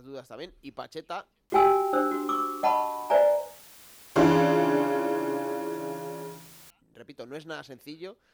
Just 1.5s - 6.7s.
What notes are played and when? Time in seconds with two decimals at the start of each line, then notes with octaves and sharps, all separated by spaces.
1.52 F#4 G4 G5 G#5 E6
1.93 D4 C5 E6
2.11 F#4
2.29 C#6 D6 E6
2.63 D#5 F#5 A5 B5 C#6
3.10 B4 C5 D5 E5 G#5 A#5
4.16 C#3 E3 D4 F4